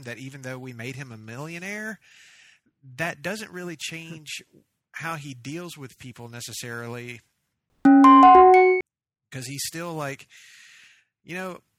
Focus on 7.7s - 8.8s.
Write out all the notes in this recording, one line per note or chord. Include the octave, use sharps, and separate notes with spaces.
C#4
C6
F#5
F#4
C#7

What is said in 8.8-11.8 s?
because he's still like, you know,